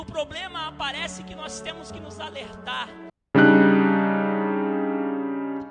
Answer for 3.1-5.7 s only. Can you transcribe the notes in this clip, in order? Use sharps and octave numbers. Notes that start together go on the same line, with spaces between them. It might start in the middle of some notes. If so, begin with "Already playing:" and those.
C#3 G3 D4 D#4 F#6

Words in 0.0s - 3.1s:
problema aparece que nós temos que nos alertar,